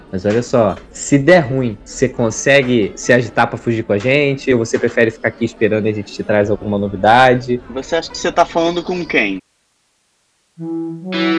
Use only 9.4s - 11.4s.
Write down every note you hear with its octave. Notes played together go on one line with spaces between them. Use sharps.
E3
F#3
E3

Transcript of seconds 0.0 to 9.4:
Mas olha só, se der ruim, você consegue se agitar pra fugir com a gente? Ou você prefere ficar aqui esperando e a gente te traz alguma novidade? Você acha que você tá falando com quem?